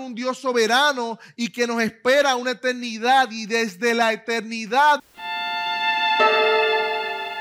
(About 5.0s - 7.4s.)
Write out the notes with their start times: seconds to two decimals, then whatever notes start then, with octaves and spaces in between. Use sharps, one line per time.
5.21 F5 A5
6.19 G4 A4 D#5